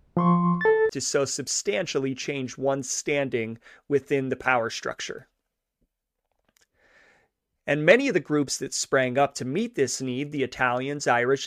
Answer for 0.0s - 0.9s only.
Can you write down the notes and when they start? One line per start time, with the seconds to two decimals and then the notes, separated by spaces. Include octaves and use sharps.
0.17 F3 C6 C#6
0.61 A4 A6